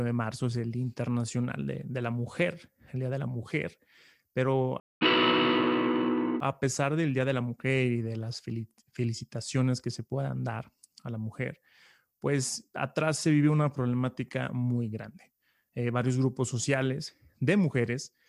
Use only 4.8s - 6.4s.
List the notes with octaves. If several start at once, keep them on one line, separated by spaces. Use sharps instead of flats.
B3 D#4 E4 F#4 A4 B4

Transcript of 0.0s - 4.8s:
de marzo es el Día Internacional de, la Mujer, el Día de la Mujer. Pero